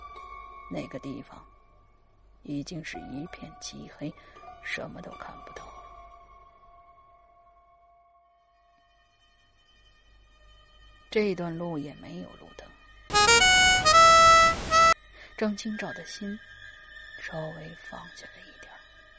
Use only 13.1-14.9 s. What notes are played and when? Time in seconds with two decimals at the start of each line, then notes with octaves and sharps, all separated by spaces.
13.14 G#4
13.27 A#4
13.40 F#5
13.86 D#5
13.93 E5
14.72 E5